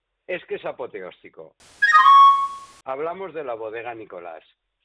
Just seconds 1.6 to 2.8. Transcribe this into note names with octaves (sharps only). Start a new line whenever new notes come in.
G#6
A#6
D#6
C6
C#6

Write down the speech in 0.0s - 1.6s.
es que es apoteóstico.